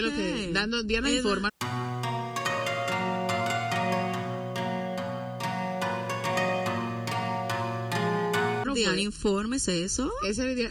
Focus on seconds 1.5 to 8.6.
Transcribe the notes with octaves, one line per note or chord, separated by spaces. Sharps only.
B2
A#3
C#5
A#2 D#5
F5
F#3 A#3 F5
A#2 F5
F5 F#5
F#3 A#3 D#5
C#5
B2
F#3 A#3
B2
F#3 A#3
A#2 B4
C#5
F#3 A#3
D#5
A#2
F#3 A#3
A#2
F3 G#3
A#2 F#5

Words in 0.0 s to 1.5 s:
es lo que- dando- Diana Eh, informa,